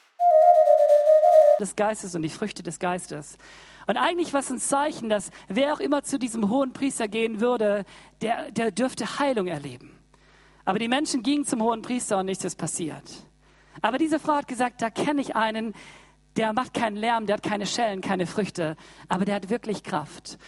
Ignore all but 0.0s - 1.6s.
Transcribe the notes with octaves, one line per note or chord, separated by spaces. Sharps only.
F5
D#5
F5
D#5
D5
D5
D5
D#5
F5
D#5
D5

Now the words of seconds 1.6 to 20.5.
des Geistes und die Früchte des Geistes. Und eigentlich war es ein Zeichen, dass wer auch immer zu diesem hohen Priester gehen würde, der, der dürfte Heilung erleben. Aber die Menschen gingen zum hohen Priester und nichts ist passiert. Aber diese Frau hat gesagt, da kenne ich einen, der macht keinen Lärm, der hat keine Schellen, keine Früchte, aber der hat wirklich Kraft.